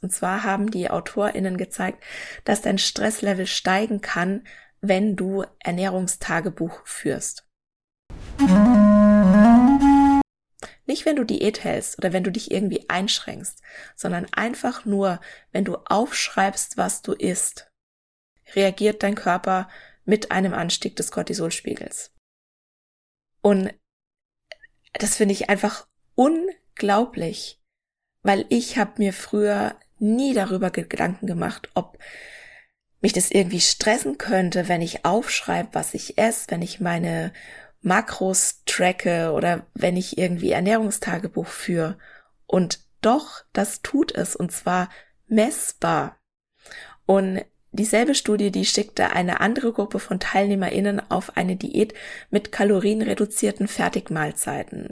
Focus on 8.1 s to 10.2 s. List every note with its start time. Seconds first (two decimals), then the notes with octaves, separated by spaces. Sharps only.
8.39 C#4
8.47 F#3
8.56 G#3
8.66 B3
8.74 G#3
9.23 F#3
9.34 G#3
9.45 A#3
9.56 B3
9.68 C#4
9.80 C#4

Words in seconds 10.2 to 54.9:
Nicht, wenn du Diät hältst oder wenn du dich irgendwie einschränkst, sondern einfach nur, wenn du aufschreibst, was du isst, reagiert dein Körper mit einem Anstieg des Cortisolspiegels. Und das finde ich einfach unglaublich, weil ich habe mir früher nie darüber Gedanken gemacht, ob mich das irgendwie stressen könnte, wenn ich aufschreibe, was ich esse, wenn ich meine Makros tracke oder wenn ich irgendwie Ernährungstagebuch führe. Und doch, das tut es und zwar messbar. Und dieselbe Studie, die schickte eine andere Gruppe von TeilnehmerInnen auf eine Diät mit kalorienreduzierten Fertigmahlzeiten.